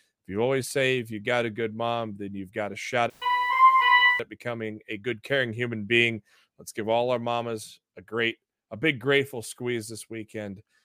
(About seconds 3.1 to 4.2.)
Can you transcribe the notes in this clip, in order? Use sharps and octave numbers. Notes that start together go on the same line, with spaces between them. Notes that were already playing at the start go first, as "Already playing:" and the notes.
B5
C6
B5